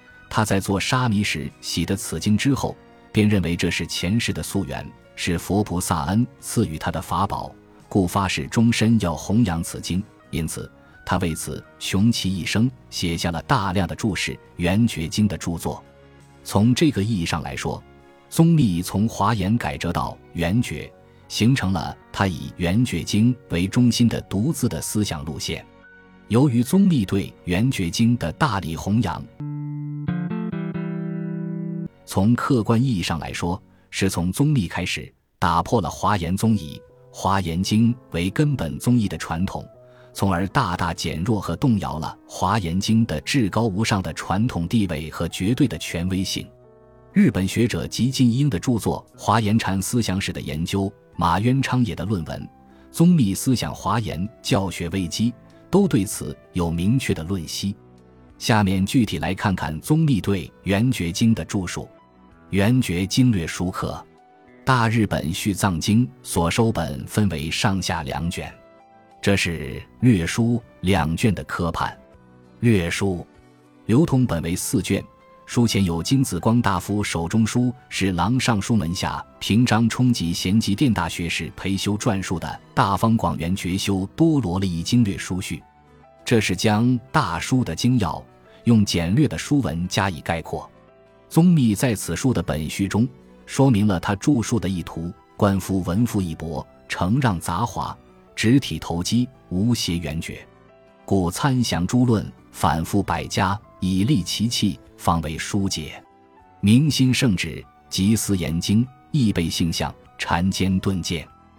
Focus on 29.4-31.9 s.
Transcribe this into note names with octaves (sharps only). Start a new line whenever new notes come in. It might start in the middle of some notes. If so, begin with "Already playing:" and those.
Already playing: D3
D3 F3
F3 A3
E3 G3
E3 G3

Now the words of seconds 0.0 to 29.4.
他在做沙弥时洗的此经之后，便认为这是前世的夙缘，是佛菩萨恩赐予他的法宝，故发誓终身要弘扬此经。因此，他为此穷其一生，写下了大量的注释《圆觉经》的著作。从这个意义上来说，宗密从华严改折到圆觉，形成了他以《圆觉经》为中心的独自的思想路线。由于宗密对《圆觉经》的大力弘扬，